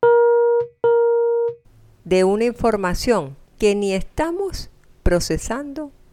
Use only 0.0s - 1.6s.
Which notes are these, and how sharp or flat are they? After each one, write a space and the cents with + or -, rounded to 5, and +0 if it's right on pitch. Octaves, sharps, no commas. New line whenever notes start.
A#4 +25
A#4 +10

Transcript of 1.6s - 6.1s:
de una información que ni estamos procesando